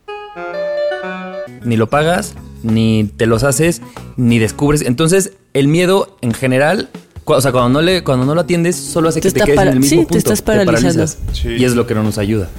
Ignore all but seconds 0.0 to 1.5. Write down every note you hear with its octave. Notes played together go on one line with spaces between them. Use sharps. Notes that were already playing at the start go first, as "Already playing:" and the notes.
G#4
F3
D5
D5
F#4
F#3
D5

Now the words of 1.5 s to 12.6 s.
Ni lo pagas, ni te los haces, ni descubres. Entonces, el miedo en general, o sea, cuando no, le, cuando no lo atiendes, solo hace Te que te está quedes para- en el mismo sí, te punto. estás paralizando. paralizas. Sí. Y es lo que no nos ayuda.